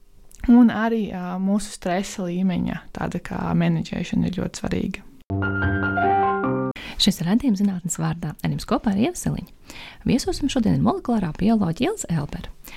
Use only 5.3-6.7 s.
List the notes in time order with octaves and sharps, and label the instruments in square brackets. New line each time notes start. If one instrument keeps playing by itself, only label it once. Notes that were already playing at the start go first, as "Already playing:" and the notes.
Already playing: [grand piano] G2
F6
G2 G6
F6
F5
G3 G5
C6
C3 D6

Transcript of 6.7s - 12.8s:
Šis redzējums zinātnes vārdā ar jums kopā ir Ievseliņa. Viesosim šodien ir molekulārā bioloģija Ilza Elbera.